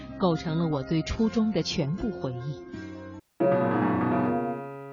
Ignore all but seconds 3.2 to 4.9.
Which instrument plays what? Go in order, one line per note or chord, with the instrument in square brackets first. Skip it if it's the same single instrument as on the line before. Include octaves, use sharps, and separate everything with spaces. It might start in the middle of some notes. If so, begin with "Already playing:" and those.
[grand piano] C#3 [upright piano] F#3 C#4 F4
[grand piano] B2
A#2
G#2
F#2
G#2
B2
C#3
[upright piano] B2 A#3 F4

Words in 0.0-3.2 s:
构成了我对初中的全部回忆。